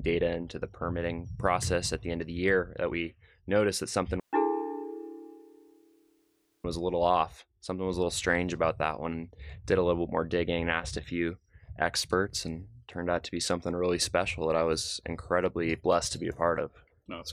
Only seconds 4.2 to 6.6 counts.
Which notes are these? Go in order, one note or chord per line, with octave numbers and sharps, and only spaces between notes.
D4 E4 F#4 G#4 A4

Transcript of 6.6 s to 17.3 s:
was a little off. Something was a little strange about that one. Did a little bit more digging and asked a few experts, and turned out to be something really special that I was incredibly blessed to be a part of. No, that's